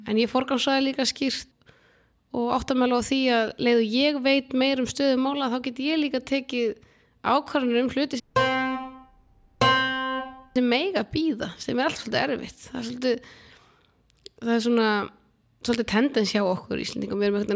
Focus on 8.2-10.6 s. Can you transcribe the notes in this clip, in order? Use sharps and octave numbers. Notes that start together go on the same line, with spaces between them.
C4
C4